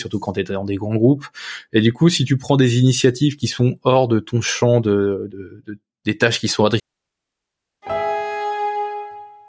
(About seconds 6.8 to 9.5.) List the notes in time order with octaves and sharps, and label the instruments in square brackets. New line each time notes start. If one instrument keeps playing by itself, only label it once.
[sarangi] G#4 [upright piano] E5 G5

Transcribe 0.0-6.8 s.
surtout quand tu es dans des grands groupes et du coup si tu prends des initiatives qui sont hors de ton champ de, de, de des tâches qui sont